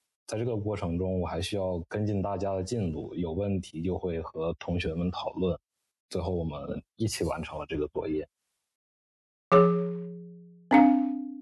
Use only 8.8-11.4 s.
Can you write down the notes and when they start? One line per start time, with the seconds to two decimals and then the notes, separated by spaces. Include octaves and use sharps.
9.52 F3 G#4 C#5
10.71 C4 D4 F5